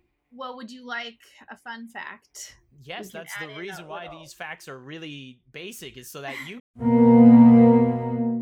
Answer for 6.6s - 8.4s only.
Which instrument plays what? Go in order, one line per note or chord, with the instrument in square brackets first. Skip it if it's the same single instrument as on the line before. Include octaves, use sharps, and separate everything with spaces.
[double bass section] B2 A#3 B3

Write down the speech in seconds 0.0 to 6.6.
Well, would you like a fun fact? Yes, that's the reason why little- these facts are really basic is so that you